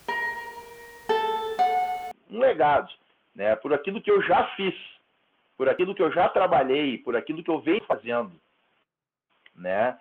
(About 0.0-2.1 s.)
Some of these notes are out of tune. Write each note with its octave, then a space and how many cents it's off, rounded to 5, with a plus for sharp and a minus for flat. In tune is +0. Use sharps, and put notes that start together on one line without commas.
A#4 +15
A4 +0
F#5 -20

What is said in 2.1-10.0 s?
um legado, né, por aquilo que eu já fiz, por aquilo que eu já trabalhei, por aquilo que eu venho fazendo. Né?